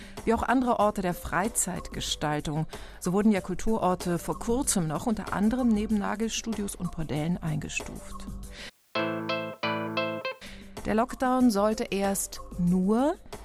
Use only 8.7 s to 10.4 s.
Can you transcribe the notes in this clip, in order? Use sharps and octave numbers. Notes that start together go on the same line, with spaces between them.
A2 E3 C5 E5
C5 E5
A2 E3 B4 D5
C5 E5
C5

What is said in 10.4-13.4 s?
Der Lockdown sollte erst nur